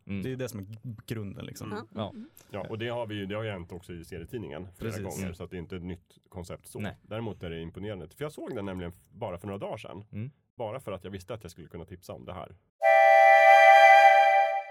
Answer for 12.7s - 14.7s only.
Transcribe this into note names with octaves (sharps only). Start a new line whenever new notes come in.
D5 E5 G5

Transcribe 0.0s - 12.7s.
Mm. Det är det som är grunden liksom. Mm. Ja. Ja, och det har, vi ju, det har ju hänt också i serietidningen flera Precis. gånger, Mm. så att det är inte ett nytt koncept så. Nej. Däremot är det imponerande. För jag såg den nämligen bara för några dagar sedan. Bara för att jag visste att jag skulle kunna tipsa om det här.